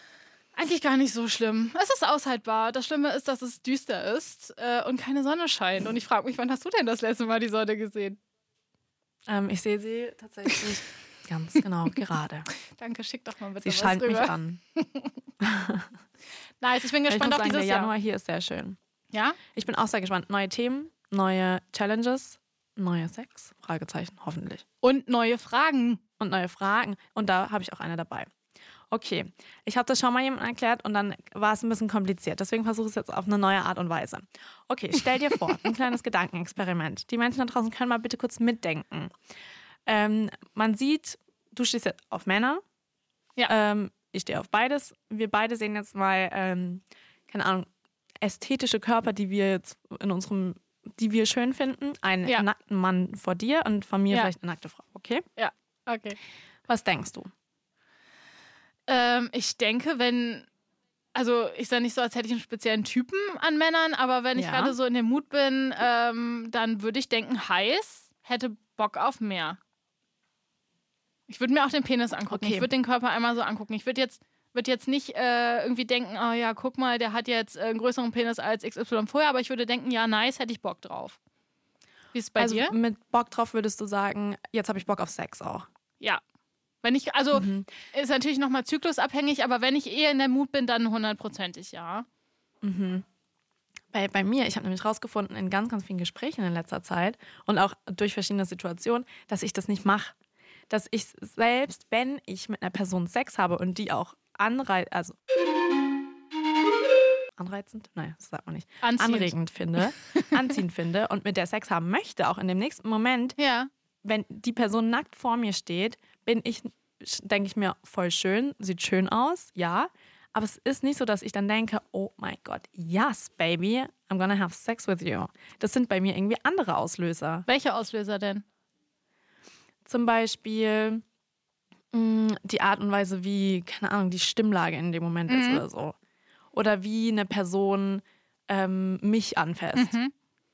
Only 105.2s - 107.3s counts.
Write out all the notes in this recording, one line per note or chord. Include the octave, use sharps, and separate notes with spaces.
C5
F4
D#4
F4
C#4
D#4
D#4
D#4
G#4
A#4
C#5
C5